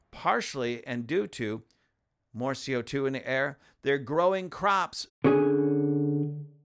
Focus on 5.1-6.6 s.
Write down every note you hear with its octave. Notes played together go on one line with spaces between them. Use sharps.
D3 C#4 G#4 G#5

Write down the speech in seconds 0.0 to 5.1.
partially and due to more CO2 in the air. They're growing crops.